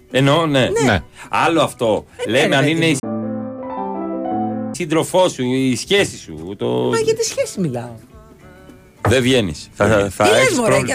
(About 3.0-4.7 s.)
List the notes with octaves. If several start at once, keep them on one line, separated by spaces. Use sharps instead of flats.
A2 D5
C4
C4
C4 B5
A5
G3 G5
E4
E5
C4
F#5
A2
C4